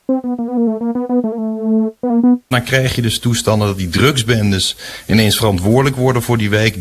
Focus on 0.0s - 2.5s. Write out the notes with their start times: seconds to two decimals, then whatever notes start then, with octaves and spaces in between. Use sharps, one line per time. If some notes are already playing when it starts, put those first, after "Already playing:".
0.09 C4
0.24 B3
0.39 A#3
0.48 B3
0.57 A#3
0.67 A3
0.81 A#3
0.95 B3
1.09 B3
1.24 A3
1.32 A#3
1.38 A3
2.03 B3
2.10 A#3
2.24 B3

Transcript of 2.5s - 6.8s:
dan krijg je dus toestanden dat die drugsbendes ineens verantwoordelijk worden voor die wijk.